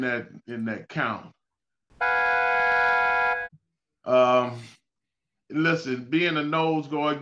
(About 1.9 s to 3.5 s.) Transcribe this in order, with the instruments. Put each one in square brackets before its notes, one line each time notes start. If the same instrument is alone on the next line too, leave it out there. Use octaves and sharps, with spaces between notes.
[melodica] B4 F5 F#5 G#5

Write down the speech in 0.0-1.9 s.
that in that count.